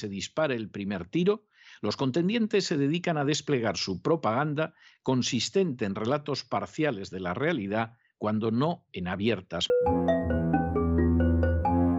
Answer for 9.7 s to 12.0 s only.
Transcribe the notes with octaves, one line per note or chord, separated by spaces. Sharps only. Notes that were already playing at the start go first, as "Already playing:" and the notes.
Already playing: B4
F2 G#5
E5
E2 C5
C#4
E2 G#4
F4
C5
C5
F2 G#5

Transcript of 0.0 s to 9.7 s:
se dispare el primer tiro, los contendientes se dedican a desplegar su propaganda consistente en relatos parciales de la realidad, cuando no en abiertas